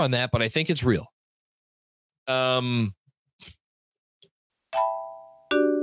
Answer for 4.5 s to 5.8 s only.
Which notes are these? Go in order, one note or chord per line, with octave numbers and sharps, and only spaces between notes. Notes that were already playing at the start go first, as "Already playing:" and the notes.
E5 G5 A5 B5
D4 F#4 G4 D5